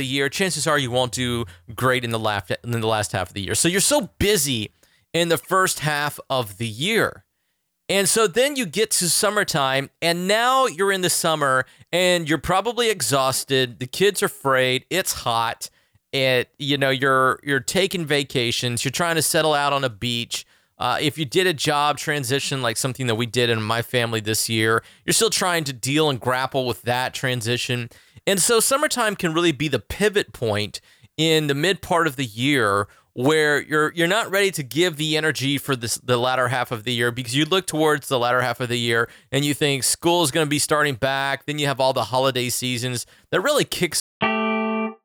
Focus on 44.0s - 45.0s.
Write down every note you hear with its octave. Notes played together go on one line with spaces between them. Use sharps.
A3 G4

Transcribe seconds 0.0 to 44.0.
year, chances are you won't do great in the last in the last half of the year. So you're so busy in the first half of the year. And so then you get to summertime, and now you're in the summer, and you're probably exhausted. The kids are afraid. It's hot. It you know you're you're taking vacations. You're trying to settle out on a beach. Uh, if you did a job transition like something that we did in my family this year, you're still trying to deal and grapple with that transition. And so summertime can really be the pivot point in the mid part of the year where you're you're not ready to give the energy for this the latter half of the year because you look towards the latter half of the year and you think school is going to be starting back then you have all the holiday seasons that really kicks